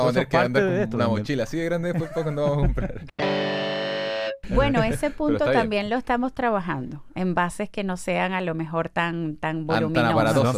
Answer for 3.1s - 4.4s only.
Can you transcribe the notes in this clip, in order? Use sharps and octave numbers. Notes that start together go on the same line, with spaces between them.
D3 G3 C#5 E5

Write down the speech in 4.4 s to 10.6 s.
Bueno, ese punto bien. también lo estamos trabajando. Envases que no sean a lo mejor tan, tan tan voluminosos.